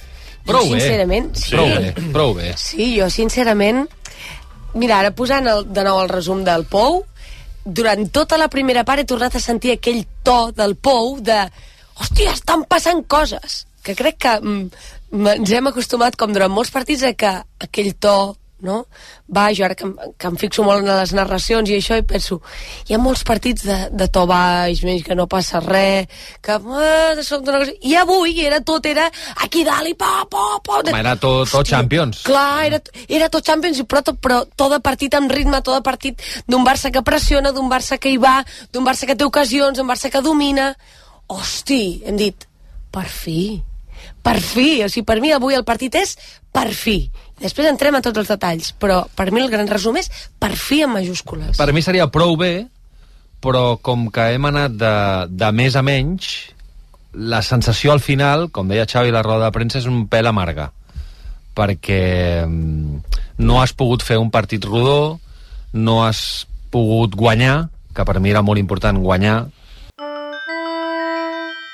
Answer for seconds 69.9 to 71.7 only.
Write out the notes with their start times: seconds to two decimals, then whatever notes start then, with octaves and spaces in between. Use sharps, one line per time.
69.99 D4 E6
70.16 E6
70.33 G6
70.49 E4 B6
70.66 E6
70.83 E6
70.99 A#6
71.16 D7
71.32 G6
71.49 G7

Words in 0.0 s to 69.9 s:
Prou jo, bé. sincerament, sí. Prou bé, prou bé. Sí, jo sincerament... Mira, ara posant el, de nou el resum del Pou, durant tota la primera part he tornat a sentir aquell to del Pou de hòstia, estan passant coses que crec que mm, ens hem acostumat com durant molts partits a que aquell to no? va, jo ara que, em- que em fixo molt en les narracions i això i penso, hi ha molts partits de, de to baix, menys que no passa res que ah, de sobte una cosa i avui era tot, era aquí dalt i pa, pa, pa Home, era tot, tot Champions. Clar, era, era tot Champions, però, tot- però tot de partit amb ritme, tot de partit d'un Barça que pressiona, d'un Barça que hi va, d'un Barça que té ocasions, d'un Barça que domina. Hosti, hem dit, per fi, per fi, o sigui, per mi avui el partit és per fi. Després entrem a tots els detalls, però per mi el gran resum és per fi en majúscules. Per mi seria prou bé, però com que hem anat de, de més a menys, la sensació al final, com deia Xavi la roda de premsa, és un pèl amarga perquè mm, no has pogut fer un partit rodó, no has pogut guanyar, que per mi era molt important guanyar,